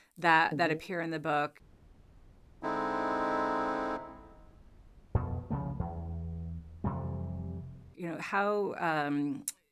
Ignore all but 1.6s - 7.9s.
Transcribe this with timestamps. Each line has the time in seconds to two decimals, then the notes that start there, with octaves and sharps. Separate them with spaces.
2.63 D3 G#3 C4 D#4 E4
5.14 F2 B2
5.50 C2 C#3 F3 A3
5.79 E2
6.84 F2 C3 E3 G3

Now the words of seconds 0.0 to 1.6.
that mm-hmm. that appear in the book.